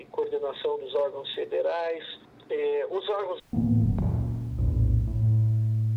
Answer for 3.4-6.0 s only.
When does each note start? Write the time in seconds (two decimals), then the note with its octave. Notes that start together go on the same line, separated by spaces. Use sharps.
3.53 A2 E3 A#3 B3
3.82 D#1 F#2 D3 F#3
4.00 C#2 A#2
4.58 A#1 E2 A2
5.07 A2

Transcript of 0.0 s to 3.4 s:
coordenação dos órgãos federais. É, os órgãos